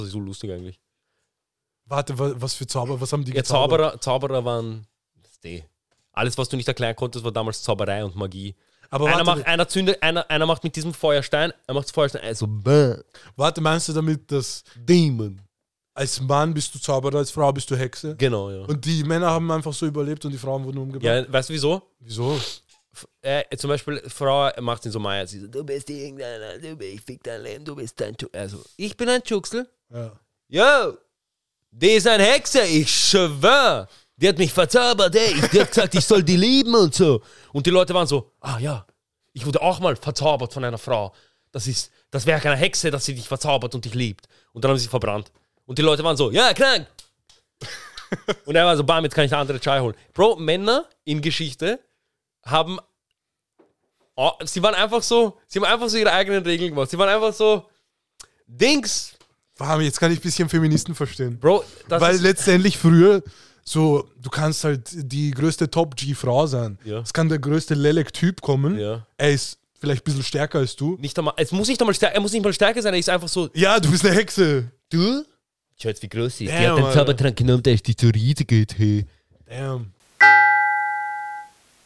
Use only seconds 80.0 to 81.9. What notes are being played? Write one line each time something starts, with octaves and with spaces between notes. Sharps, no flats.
G#5 F6 G6 B6